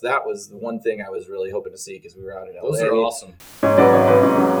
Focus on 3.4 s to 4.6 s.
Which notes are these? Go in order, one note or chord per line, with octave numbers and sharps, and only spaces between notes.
G#2 C#5
F#3 B4 D5
G#1 C#5
G#1 B4
G#2
F#3